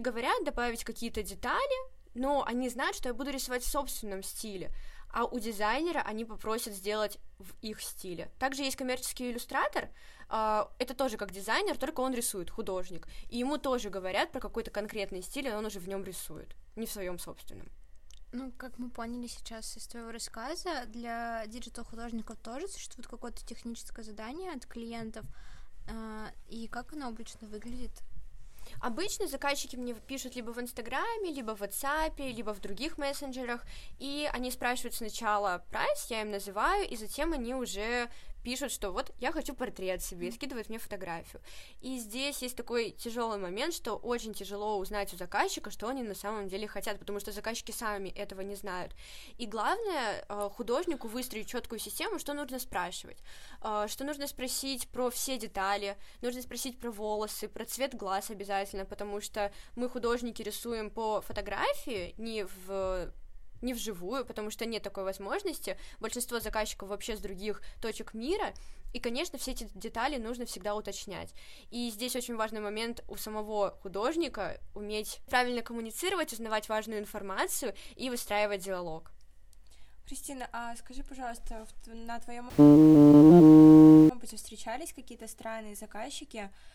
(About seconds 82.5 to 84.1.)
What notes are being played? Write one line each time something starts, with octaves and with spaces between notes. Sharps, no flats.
D3
D#3
D3
D3
D#3
F3
D#3